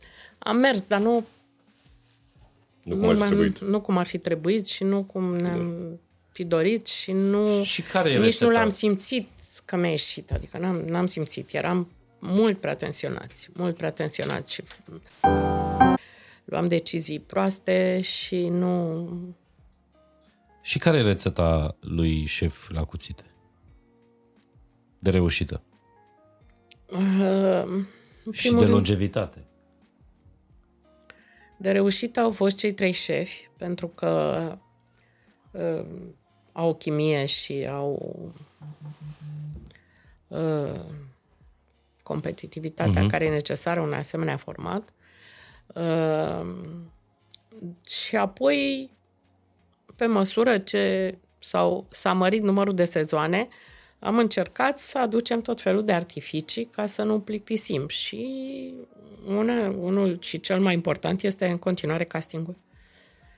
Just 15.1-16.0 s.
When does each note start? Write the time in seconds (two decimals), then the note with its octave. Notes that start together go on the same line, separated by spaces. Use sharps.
15.24 E2 D3 G3 B3 G5
15.80 C3 F#3 C4 G5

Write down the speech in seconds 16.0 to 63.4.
luam decizii proaste și nu... Și care e rețeta lui șef la cuțite? De reușită. Uh, în Și primul de rând, longevitate. De reușită au fost cei trei șefi, pentru că uh, au o chimie și au uh, competitivitatea uh-huh. care e necesară un asemenea format. Uh, și apoi, pe măsură ce sau s-a mărit numărul de sezoane, am încercat să aducem tot felul de artificii ca să nu plictisim. Și una, unul și cel mai important este în continuare castingul.